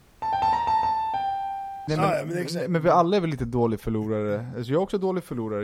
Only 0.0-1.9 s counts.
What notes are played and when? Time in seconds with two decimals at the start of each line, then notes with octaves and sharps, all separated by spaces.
0.22 A5
0.33 G5
0.42 A5
0.53 A#5
0.67 A5
0.83 A5
1.14 G5